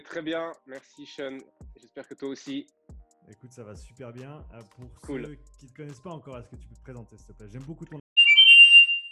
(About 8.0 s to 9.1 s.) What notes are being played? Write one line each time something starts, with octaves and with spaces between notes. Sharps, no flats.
F7
D7
G7
F7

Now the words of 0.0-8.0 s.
très bien. Merci Sean. J'espère que toi aussi. Écoute, ça va super bien. Euh, pour ceux qui ne te connaissent pas encore, est-ce que tu peux te présenter, s'il te plaît? J'aime beaucoup ton